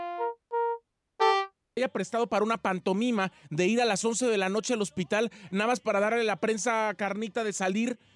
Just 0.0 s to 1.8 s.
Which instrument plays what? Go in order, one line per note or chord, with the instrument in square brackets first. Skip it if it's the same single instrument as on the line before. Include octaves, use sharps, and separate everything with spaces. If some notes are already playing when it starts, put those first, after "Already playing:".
Already playing: [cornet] F4
[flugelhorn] A#4
A#4
[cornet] G4 [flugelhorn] A4